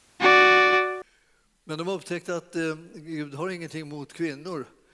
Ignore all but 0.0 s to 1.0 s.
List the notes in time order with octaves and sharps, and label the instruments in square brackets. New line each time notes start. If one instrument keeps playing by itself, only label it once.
[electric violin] F#4 D5